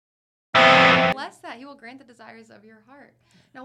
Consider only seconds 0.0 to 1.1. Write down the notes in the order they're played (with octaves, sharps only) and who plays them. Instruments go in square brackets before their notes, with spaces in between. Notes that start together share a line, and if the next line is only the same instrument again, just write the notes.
[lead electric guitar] F2 B3 [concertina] C4 E5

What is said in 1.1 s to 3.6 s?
bless that. He will grant the desires of your heart. Now,